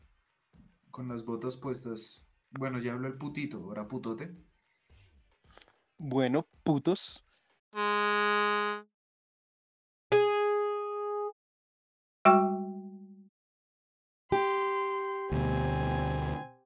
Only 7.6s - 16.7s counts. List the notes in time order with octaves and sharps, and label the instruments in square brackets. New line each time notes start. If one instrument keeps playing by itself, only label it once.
[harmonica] G#3
[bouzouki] G#4
[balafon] G3 G#3 F#4 G5 C#6
[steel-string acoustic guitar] G4 [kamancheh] C6
[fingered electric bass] D2 B2 [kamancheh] C4 G#5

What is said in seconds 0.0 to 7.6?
Con las botas puestas. Bueno, ya habló el putito, ahora putote. Bueno, putos.